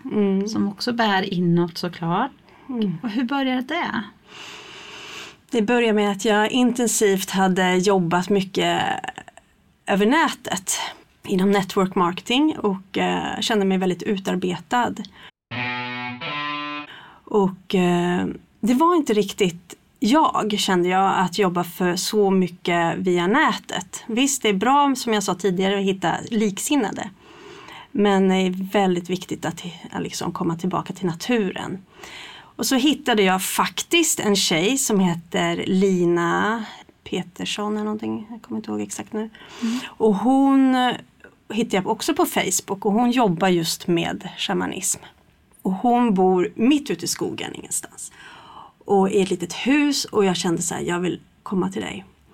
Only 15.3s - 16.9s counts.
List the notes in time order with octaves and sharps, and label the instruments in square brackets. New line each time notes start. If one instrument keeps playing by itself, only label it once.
[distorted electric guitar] A#2
B2
E3
D3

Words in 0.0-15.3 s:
Mm. Som också bär inåt såklart. Och hur började det? Det började med att jag intensivt hade jobbat mycket över nätet inom network marketing och eh, kände mig väldigt utarbetad.